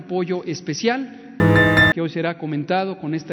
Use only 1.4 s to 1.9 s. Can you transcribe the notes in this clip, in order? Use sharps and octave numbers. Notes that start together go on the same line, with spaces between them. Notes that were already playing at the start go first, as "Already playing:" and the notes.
Already playing: G#2 E3 G#3 A6
A6
A6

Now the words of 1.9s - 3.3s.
que hoy será comentado con esta